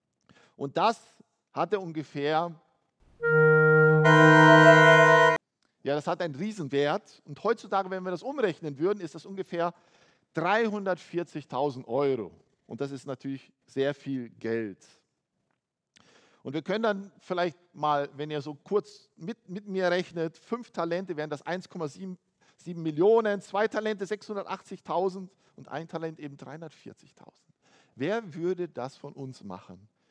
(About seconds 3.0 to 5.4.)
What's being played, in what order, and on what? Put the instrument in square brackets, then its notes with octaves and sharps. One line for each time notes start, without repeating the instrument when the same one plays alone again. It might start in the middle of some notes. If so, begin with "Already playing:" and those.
[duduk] D#3 [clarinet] A#4
[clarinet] D#4 [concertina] A#4 B4 C6 [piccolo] E5